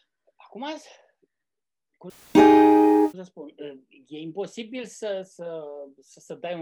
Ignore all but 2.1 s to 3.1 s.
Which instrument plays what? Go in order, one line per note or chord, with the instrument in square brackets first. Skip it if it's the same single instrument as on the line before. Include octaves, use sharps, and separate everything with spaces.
[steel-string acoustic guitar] D#4 G4 G#4 D#5